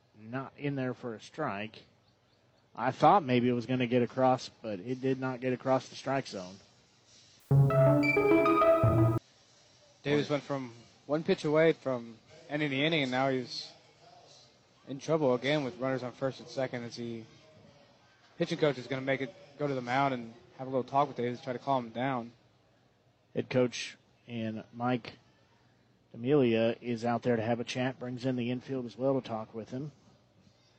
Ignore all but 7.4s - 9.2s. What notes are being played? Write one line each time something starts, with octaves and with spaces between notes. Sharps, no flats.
C#3
E5
D4
D7
G#4
E4
D#6
E5
A#2
E4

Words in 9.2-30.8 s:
Davis went from one pitch away from ending the inning, and now he's in trouble again with runners on first and second as he pitching coach is going to make it go to the mound and have a little talk with Davis, try to calm him down. Head coach and Mike Amelia is out there to have a chat, brings in the infield as well to talk with him.